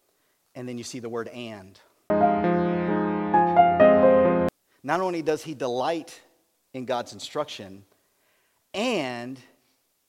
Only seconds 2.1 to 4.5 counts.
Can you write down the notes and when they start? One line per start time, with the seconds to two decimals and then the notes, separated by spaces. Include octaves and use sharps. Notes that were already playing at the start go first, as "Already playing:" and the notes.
Already playing: F3 G#3 D#4 D#5
2.21 F5
2.44 F3
2.88 G#3 D#4
3.34 F3 G#5
3.56 F5
3.80 G#3 C4 D#5
4.03 C5
4.25 F3 C5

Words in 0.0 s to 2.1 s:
and then you see the word and.